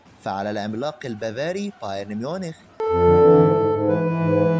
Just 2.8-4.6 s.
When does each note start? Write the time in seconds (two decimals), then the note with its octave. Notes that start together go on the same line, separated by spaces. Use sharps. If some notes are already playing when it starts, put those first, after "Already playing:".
Already playing: A4
2.89 F2
3.06 D3
3.22 E3
3.39 G#2
3.56 G#2
3.71 G#2
3.88 E3 B4
4.04 E3
4.20 G#2
4.37 E3